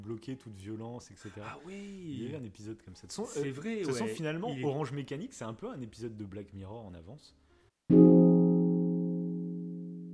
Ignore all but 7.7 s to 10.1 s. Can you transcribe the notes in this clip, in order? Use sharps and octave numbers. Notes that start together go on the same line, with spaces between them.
F3 C4 D#4 F#4 G#4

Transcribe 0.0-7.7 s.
bloquait toute violence, etc. Ah il y oui avait un épisode comme ça. C'est euh, vrai, de toute façon, ouais. finalement, est- Orange Mécanique, c'est un peu un épisode de Black Mirror en avance.